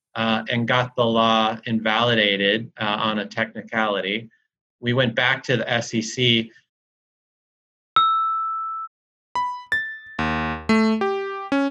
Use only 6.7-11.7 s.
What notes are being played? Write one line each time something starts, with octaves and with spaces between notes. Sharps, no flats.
E6
B5
A6
D#2
A3
G4
C#4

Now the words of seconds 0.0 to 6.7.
uh, and got the law invalidated uh, on a technicality. We went back to the SEC.